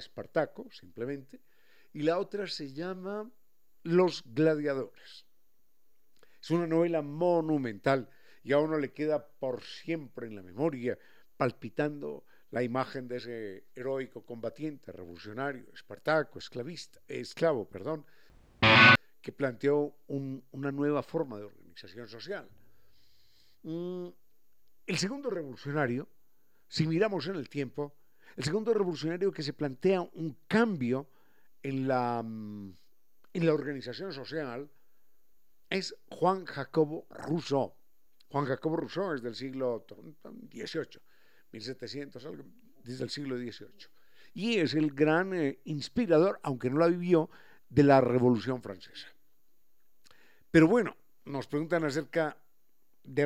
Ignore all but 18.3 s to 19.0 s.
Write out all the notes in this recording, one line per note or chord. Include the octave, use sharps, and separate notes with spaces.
A2
B2